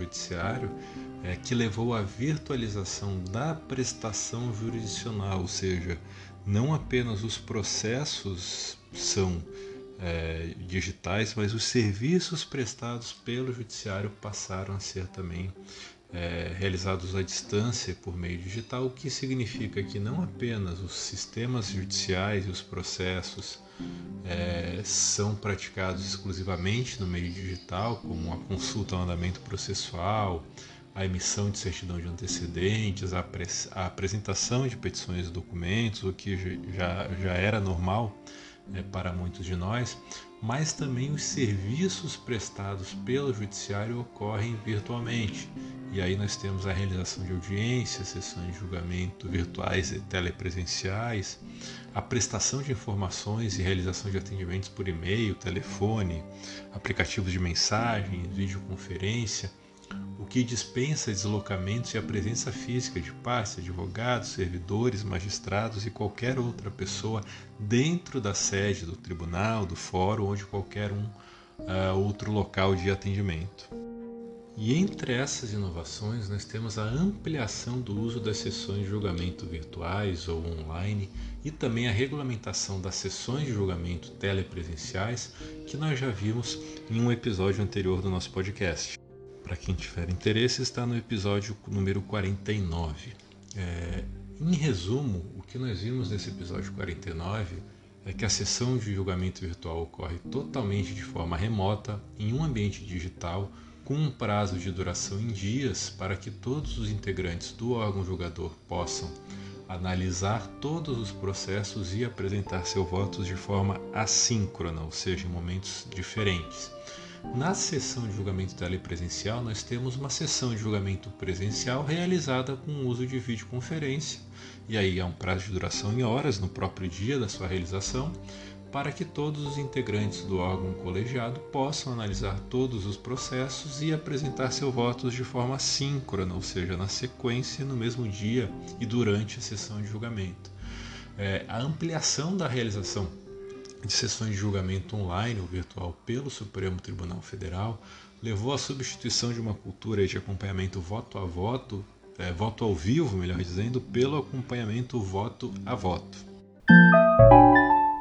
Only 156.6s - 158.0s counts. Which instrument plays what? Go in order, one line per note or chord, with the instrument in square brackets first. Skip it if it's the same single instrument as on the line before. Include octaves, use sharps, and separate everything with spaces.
[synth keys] F3 A#3 A5 G6 A6
E5 D#6
G1 A#2 C#5 E5
D4 F#4 G5 G#5 B5
B5 A6
A5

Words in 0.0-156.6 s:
judiciário é, que levou à virtualização da prestação jurisdicional, ou seja, não apenas os processos são é, digitais, mas os serviços prestados pelo judiciário passaram a ser também é, realizados à distância por meio digital, o que significa que não apenas os sistemas judiciais e os processos é, são praticados exclusivamente no meio digital, como a consulta ao andamento processual, a emissão de certidão de antecedentes, a, a apresentação de petições e documentos, o que já, já era normal é, para muitos de nós, mas também os serviços prestados pelo judiciário ocorrem virtualmente. E aí nós temos a realização de audiências, sessões de julgamento virtuais e telepresenciais, a prestação de informações e realização de atendimentos por e-mail, telefone, aplicativos de mensagem, videoconferência o que dispensa deslocamentos e a presença física de partes, advogados, servidores, magistrados e qualquer outra pessoa dentro da sede do tribunal, do fórum ou de qualquer um uh, outro local de atendimento. E entre essas inovações, nós temos a ampliação do uso das sessões de julgamento virtuais ou online e também a regulamentação das sessões de julgamento telepresenciais, que nós já vimos em um episódio anterior do nosso podcast. Para quem tiver interesse, está no episódio número 49. É, em resumo, o que nós vimos nesse episódio 49 é que a sessão de julgamento virtual ocorre totalmente de forma remota, em um ambiente digital, com um prazo de duração em dias para que todos os integrantes do órgão julgador possam analisar todos os processos e apresentar seus votos de forma assíncrona, ou seja, em momentos diferentes. Na sessão de julgamento telepresencial, nós temos uma sessão de julgamento presencial realizada com o uso de videoconferência, e aí há um prazo de duração em horas no próprio dia da sua realização, para que todos os integrantes do órgão colegiado possam analisar todos os processos e apresentar seus votos de forma síncrona, ou seja, na sequência, no mesmo dia e durante a sessão de julgamento. É, a ampliação da realização de sessões de julgamento online ou virtual pelo Supremo Tribunal Federal levou à substituição de uma cultura de acompanhamento voto a voto, é, voto ao vivo, melhor dizendo, pelo acompanhamento voto a voto.